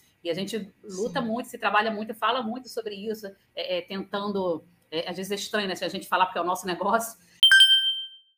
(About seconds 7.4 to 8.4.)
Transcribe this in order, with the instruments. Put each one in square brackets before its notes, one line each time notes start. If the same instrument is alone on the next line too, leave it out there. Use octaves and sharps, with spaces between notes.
[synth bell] G7
G6
G7